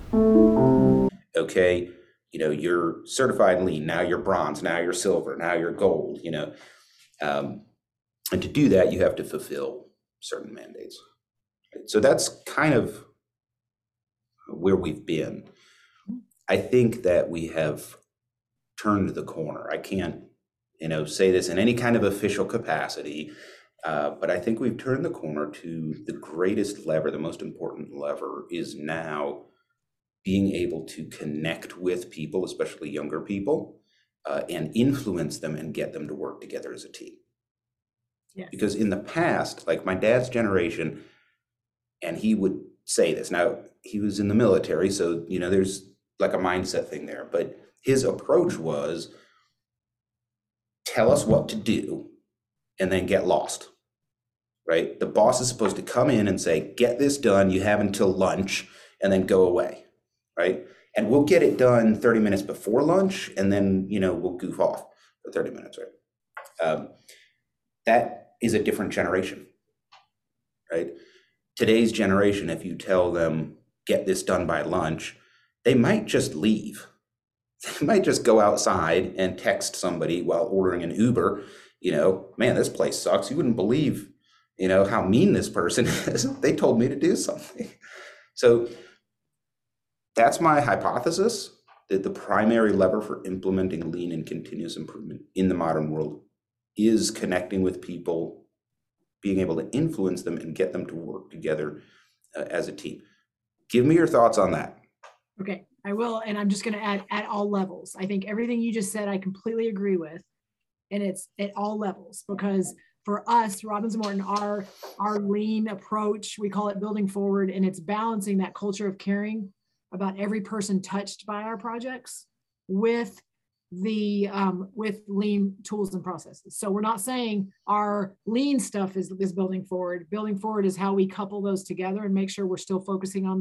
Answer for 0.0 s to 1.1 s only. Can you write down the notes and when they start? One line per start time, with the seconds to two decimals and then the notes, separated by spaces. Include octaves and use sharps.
0.13 A3
0.35 E4
0.56 C3
0.78 G3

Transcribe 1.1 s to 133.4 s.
okay, you know, you're certified lean, now you're bronze, now you're silver, now you're gold, you know. Um, and to do that, you have to fulfill certain mandates. So that's kind of where we've been. I think that we have turned the corner. I can't, you know, say this in any kind of official capacity, uh, but I think we've turned the corner to the greatest lever, the most important lever is now being able to connect with people, especially younger people, uh, and influence them and get them to work together as a team. Yes. Because in the past, like my dad's generation, and he would say this. Now, he was in the military, so, you know, there's like a mindset thing there, but his approach was tell us what to do and then get lost. Right? The boss is supposed to come in and say, get this done. You have until lunch and then go away. Right? And we'll get it done 30 minutes before lunch and then, you know, we'll goof off for 30 minutes. Right? Um, that is a different generation. Right? today's generation, if you tell them, get this done by lunch, they might just leave. They might just go outside and text somebody while ordering an Uber, you know, man, this place sucks. You wouldn't believe, you know, how mean this person is. they told me to do something. So that's my hypothesis that the primary lever for implementing lean and continuous improvement in the modern world is connecting with people being able to influence them and get them to work together uh, as a team. Give me your thoughts on that. Okay, I will. And I'm just going to add at all levels. I think everything you just said, I completely agree with. And it's at all levels because for us, Robins and Morton, our, our lean approach, we call it building forward, and it's balancing that culture of caring about every person touched by our projects with the um, with lean tools and processes. So we're not saying our lean stuff is, is building forward. Building forward is how we couple those together and make sure we're still focusing on